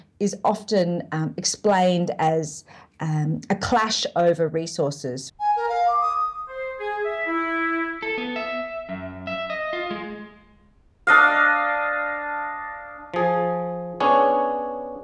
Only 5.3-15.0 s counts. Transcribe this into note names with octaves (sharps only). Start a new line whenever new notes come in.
G#5
A#4
F5
D6
D#6
C5
G#4
E5
E4
A4
B3
E5
F#2
E5
D#5
F4
G#3
D4 D#5 F5
F3 G#4
B3 C#4 D4 G#4 C#5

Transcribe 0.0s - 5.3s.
is often um, explained as um, a clash over resources.